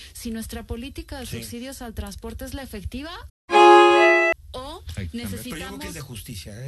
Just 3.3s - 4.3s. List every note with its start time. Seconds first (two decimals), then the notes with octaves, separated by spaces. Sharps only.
3.51 F4 G#4 C#5 G#5
3.97 E5